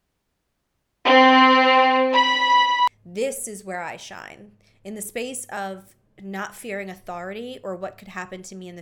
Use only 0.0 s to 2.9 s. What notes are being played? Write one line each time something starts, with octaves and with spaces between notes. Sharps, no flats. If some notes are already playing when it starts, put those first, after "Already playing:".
C4
B5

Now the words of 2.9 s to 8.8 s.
this is where I shine. In the space of not fearing authority or what could happen to me in the